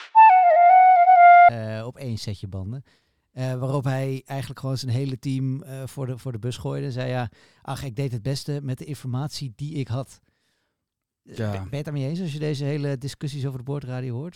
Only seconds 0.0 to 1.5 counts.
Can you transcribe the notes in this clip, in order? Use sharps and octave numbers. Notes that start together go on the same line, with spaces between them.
A5
F#5
F5
D#5
F5
F#5
F5
F#5
F5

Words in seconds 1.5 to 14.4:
op één setje banden. waarop hij eigenlijk gewoon zijn hele team voor, de, voor de bus gooide. En zei ja, ach, ik deed het beste met de informatie die ik had. Ja. Ben je het daarmee eens als je deze hele discussies over de boordradio hoort?